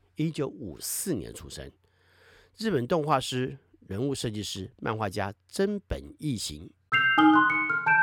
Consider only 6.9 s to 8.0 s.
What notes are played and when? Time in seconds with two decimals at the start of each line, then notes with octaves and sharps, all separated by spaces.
6.92 E6 G6 C7 F7
7.17 D#4 G#5 D#6 F6 G7
7.34 C6 F#6
7.50 C#7
7.70 F6
7.86 A5 G6 D7 E7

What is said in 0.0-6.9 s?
一九五四年出生，日本动画师、人物设计师、漫画家真本义行。